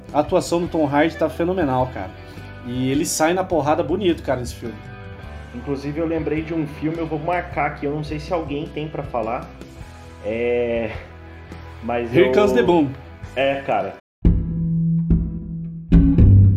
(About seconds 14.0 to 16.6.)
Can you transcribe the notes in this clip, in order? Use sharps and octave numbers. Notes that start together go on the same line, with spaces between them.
E3
E3
E3 C#4
G1 C#3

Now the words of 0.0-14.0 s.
A atuação do Tom Hardy tá fenomenal, cara. E ele sai na porrada bonito, cara, nesse filme. Inclusive eu lembrei de um filme, eu vou marcar aqui, eu não sei se alguém tem para falar. É. Mas Here eu... Comes the Boom. É, cara.